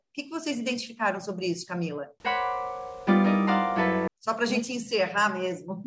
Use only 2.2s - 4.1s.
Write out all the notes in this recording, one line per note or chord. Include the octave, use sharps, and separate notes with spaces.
A#4 C5 C#5 F#5 B5 D6
G3 B3 D#4 F4 D5
D#4 E4 A#4 D5 D#5
C5 D5 F5 F#5 A#5 C6
F#2 E4 A4 B4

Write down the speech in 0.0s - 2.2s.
O que, que vocês identificaram sobre isso, Camila?